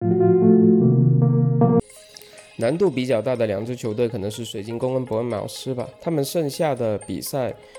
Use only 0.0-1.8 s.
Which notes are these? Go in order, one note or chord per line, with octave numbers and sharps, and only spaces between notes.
A2 F3 F4
F#4
F4
A3
C3 D#3 A#3
A#3
A#2 F3 A#3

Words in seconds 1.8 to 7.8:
难度比较大的两支球队可能是水晶宫跟伯恩茅斯吧。他们剩下的比赛，